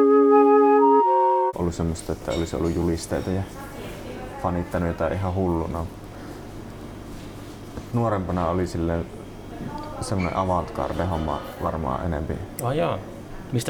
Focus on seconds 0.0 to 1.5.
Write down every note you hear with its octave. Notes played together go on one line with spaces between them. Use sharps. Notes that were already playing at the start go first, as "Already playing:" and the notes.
Already playing: C#4 G#4
G#5
G#5
G#5
A#5
F#4 C5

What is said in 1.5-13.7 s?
ollut semmoista, että olisi ollut julisteita ja fanittanut jotain ihan hulluna. Nuorempana oli sille semmoinen avantgarde homma varmaan enempi. Oh, joo. Mistä